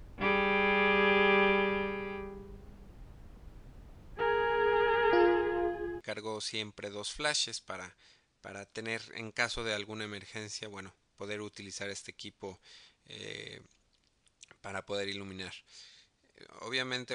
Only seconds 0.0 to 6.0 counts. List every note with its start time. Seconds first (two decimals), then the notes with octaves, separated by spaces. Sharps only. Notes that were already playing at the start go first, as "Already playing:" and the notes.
0.19 G3 G4 G#4
4.18 G#4 A#4
5.13 F4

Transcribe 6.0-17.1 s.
cargo siempre dos flashes para, para tener en caso de alguna emergencia, bueno, poder utilizar este equipo eh, para poder iluminar obviamente,